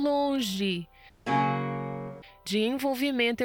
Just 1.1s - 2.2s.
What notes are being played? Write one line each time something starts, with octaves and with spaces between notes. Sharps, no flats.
C#3 F#3 A#3